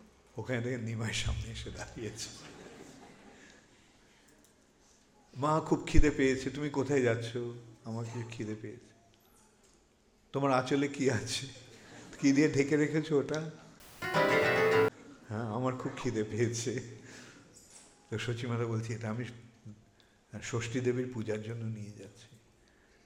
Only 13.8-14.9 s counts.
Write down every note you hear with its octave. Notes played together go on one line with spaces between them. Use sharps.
F4 F#4
G3 G#3 C4 D4 E4 G4
F4 G4 A4 C5 C#5 E5
B2 F3 C4 F#4 E5
G#4 A4
A2 B3 C#4 A#4